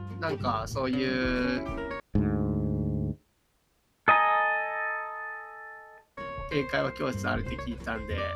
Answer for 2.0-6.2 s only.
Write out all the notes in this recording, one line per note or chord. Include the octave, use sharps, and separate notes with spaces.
D2 G#2
A4 D#5 G#5 A#5